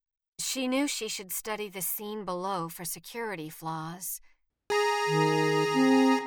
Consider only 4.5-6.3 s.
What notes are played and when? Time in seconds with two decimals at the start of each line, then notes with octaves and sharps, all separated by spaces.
4.70 G#4 A#5
5.07 D#3
5.74 C4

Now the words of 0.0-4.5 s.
She knew she should study the scene below for security flaws